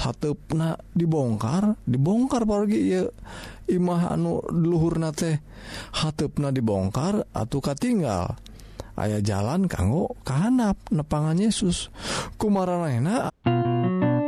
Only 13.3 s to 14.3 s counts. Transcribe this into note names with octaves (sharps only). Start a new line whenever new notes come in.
B2 F4
B2
F#3
B2 D4